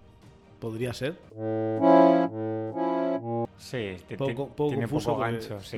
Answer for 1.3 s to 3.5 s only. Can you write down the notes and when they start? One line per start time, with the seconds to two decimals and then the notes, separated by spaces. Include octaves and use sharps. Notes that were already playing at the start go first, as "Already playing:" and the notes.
1.32 A2
1.79 F3 C#4 E4
2.24 A2
2.69 F3 C#4 E4
3.16 A#2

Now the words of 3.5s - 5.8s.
Sí, Poco, poco tiene confuso. poco gancho, sí.